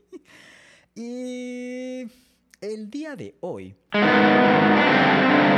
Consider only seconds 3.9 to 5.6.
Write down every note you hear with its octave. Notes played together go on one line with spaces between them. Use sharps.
G#3
G#2 D#3 B3
G#2 D#3
D4
G2 D3 C4
G2 D3